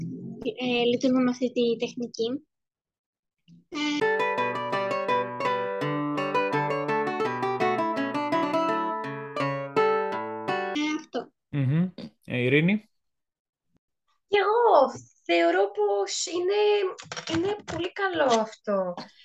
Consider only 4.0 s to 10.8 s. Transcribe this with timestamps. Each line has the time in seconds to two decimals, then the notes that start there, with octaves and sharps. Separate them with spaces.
4.01 G3 A4
4.19 B4
4.38 B2 B4
4.55 D5
4.72 G3 D5
4.91 C#5
5.08 B2 B4
5.40 C#5
5.45 G3 B4
5.81 D3
6.17 G3 C#5
6.34 B4
6.53 D3 A4
6.70 C#5
6.88 A3 A4
7.07 F#4
7.20 A4
7.25 B2 G4
7.42 G4
7.60 A3 F#4
7.78 E4
7.96 B2 C#4
8.14 D4
8.32 F#3 E4
8.43 D4
8.53 E4
8.69 A3
9.04 C#3
9.36 D5
9.40 C#3 C#5
9.76 G3 A4
10.12 A2
10.48 G3 F#4